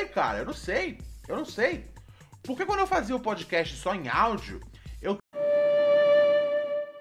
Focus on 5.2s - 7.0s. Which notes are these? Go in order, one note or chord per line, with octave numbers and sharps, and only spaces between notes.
D5